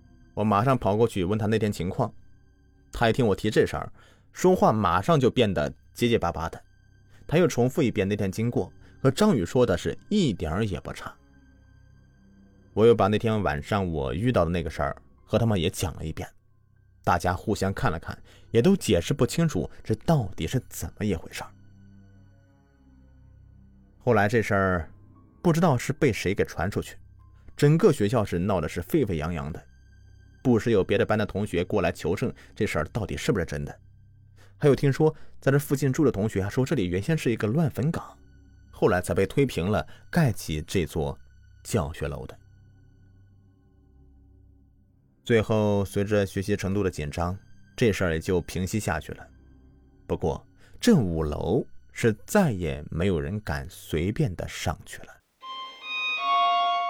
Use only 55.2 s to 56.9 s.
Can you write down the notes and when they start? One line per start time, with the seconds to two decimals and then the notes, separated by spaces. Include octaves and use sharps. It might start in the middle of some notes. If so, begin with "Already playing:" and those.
55.43 C6
55.85 D#6
56.20 F5 C#6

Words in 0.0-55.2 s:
我马上跑过去问他那天情况，他一听我提这事儿。说话马上就变得结结巴巴的，他又重复一遍那天经过，和张宇说的是一点儿也不差。我又把那天晚上我遇到的那个事儿和他们也讲了一遍，大家互相看了看，也都解释不清楚这到底是怎么一回事后来这事儿不知道是被谁给传出去，整个学校是闹的是沸沸扬扬的，不时有别的班的同学过来求证这事儿到底是不是真的。还有听说，在这附近住的同学说，这里原先是一个乱坟岗，后来才被推平了，盖起这座教学楼的。最后，随着学习程度的紧张，这事儿也就平息下去了。不过，这五楼是再也没有人敢随便的上去了。